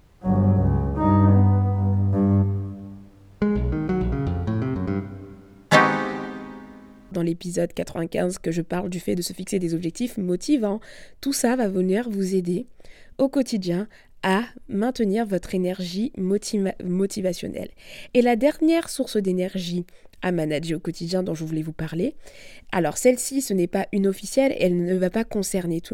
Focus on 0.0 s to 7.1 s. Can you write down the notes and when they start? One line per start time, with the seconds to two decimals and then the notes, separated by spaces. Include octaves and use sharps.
0.23 G1 F#3
0.57 C#2
0.97 G2 D#4
1.32 B3
1.76 G2
2.13 G2
3.42 G#3
3.55 B1
3.72 D#3
3.89 F#3
4.01 A#1
4.12 C#3
4.27 F2
4.47 A2
4.62 C3
4.76 F#2
4.87 G2
5.71 G#3 B3 C4 D#4 F#4 G4